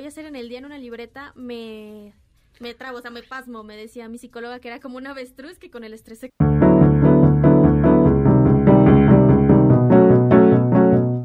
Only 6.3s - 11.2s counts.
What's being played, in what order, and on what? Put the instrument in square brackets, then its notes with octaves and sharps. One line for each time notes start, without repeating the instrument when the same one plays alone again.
[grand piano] D2
D3 F#3 B3 E4
D2
D3 F#3 B3 E4
D2
D3 F#3 B3 E4
D2
D3 F#3 B3 E4
C#2
C3 D#3 G3
C#2
C3 D#3 G3
C#2
C3 D#3 G3
C#2
C3 D#3 G3
B2
F#3 A3 C#4 F#4
B2
F#3 A3 C#4 F#4
B2
F#3 A3 C#4 F#4
B2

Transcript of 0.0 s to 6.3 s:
a hacer en el día en una libreta, me me trabo, o sea, me pasmo, me decía mi psicóloga que era como una avestruz que con el estrés se